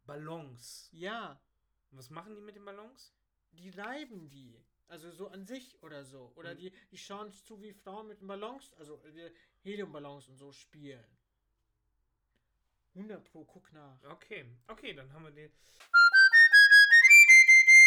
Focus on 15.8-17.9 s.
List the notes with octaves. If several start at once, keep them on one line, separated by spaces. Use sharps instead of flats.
F6
G6
A#6
G#6
G#6
A#6
C7
D7
C7
C7
C7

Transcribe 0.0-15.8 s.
Ballons. Ja, Was machen die mit den Ballons? die reiben die. Also so an sich oder so. Oder Mhm. die, die schauen zu, wie Frauen mit Ballons, also Heliumballons und so spielen. 100 Pro, guck nach. Okay, okay, dann haben wir den.